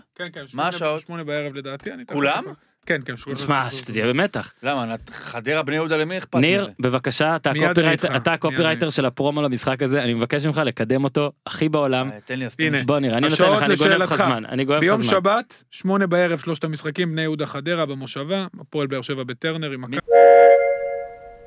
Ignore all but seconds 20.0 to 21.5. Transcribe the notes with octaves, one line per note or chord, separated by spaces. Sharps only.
A#4 C#5 F5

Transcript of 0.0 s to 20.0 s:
כן, כן, מה שמונה- השעות? שמונה בערב לדעתי. כולם? כן, כן. שמונה- שמע, שתהיה במתח. למה, חדרה בני יהודה למי אכפת מזה? ניר, בבקשה, אתה הקופירייטר- של הפרומו למשחק הזה, אני מבקש ממך לקדם אותו הכי בעולם. אה, תן לי לי. בוא ניר, אני נותן לך, אני גונב לך. זמן, אני גונב לך ביום. שבת, שמונה בערב, שלושת המשחקים, בני יהודה חדרה במושבה, הפועל באר שבע בטרנר עם מי מכבי.